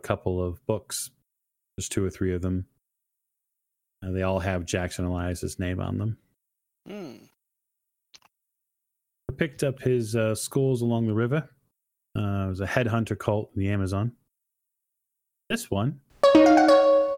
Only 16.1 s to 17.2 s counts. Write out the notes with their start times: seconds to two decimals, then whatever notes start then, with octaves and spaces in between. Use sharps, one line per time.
16.23 C#5
16.35 D#4
16.46 F5
16.57 F#5
16.68 C#5